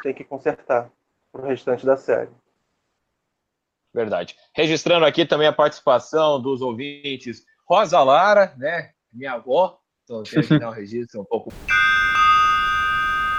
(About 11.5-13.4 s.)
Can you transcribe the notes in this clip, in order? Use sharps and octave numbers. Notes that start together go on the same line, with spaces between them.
D#6 F#6 G6 C7 D7 E7
D#6 E7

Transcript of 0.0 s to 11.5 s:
tem que consertar para o restante da série. Verdade. Registrando aqui também a participação dos ouvintes Rosa Lara, né? Minha avó, então tem que dar um registro um pouco